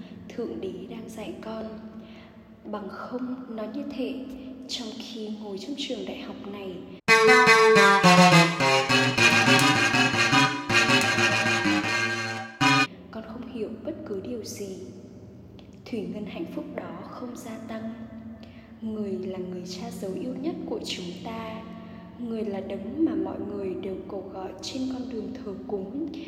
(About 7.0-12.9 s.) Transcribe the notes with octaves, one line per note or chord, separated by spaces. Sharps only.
A3
B3
A3
G3
F3
F3
E3
C3
B2
A2
A2
B2
C3
A2
B2
A2
C3
A2
B2
A2
A2
A2
A2
G2
A2
C3